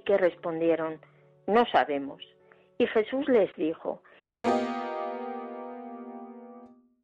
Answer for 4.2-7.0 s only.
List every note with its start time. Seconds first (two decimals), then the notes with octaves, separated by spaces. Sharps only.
4.44 A#3 B3 F4 G4 D#5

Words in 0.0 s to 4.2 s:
que respondieron, no sabemos. Y Jesús les dijo,